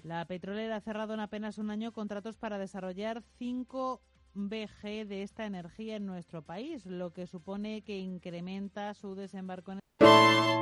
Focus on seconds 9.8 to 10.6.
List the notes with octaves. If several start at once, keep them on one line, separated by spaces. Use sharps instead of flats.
A#2 A3 D4 E4 C#5 A5 C6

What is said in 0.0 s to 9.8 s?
La petrolera ha cerrado en apenas un año contratos para desarrollar cinco BG de esta energía en nuestro país, lo que supone que incrementa su desembarco en